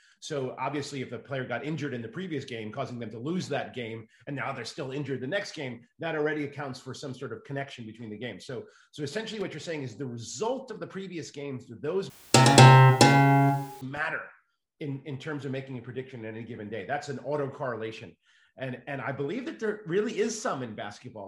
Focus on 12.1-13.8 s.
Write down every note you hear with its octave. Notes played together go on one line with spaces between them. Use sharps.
C3
C#3
C3
C#3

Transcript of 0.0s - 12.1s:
So obviously, if a player got injured in the previous game, causing them to lose that game, and now they're still injured the next game, that already accounts for some sort of connection between the games. So, so essentially, what you're saying is the result of the previous games do those